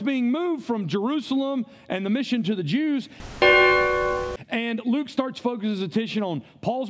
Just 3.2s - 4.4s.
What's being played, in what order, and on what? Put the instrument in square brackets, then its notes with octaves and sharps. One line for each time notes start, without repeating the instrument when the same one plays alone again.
[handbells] F#4 B4 D5 G5 C6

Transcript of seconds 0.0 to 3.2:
being moved from Jerusalem and the mission to the Jews,